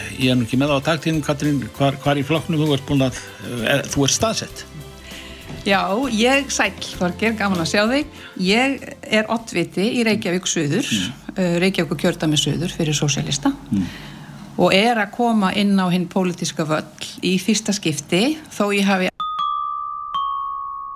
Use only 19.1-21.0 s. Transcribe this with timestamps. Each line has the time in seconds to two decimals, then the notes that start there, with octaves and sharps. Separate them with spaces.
19.20 D#6
19.39 D6
20.14 C#6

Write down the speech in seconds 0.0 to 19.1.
ég er nú ekki með á dagtíðin Katrín hvar, hvar í flokknum þú ert búin að er, þú ert staðsett Já, ég sæl, Þorger, gaman að sjá þig. Ég er ottviti í Reykjavík Suður, mm. Uh, Reykjavík kjördami Suður fyrir sósélista mm. og er að koma inn á hinn pólitiska völl í fyrsta skipti þó ég hafi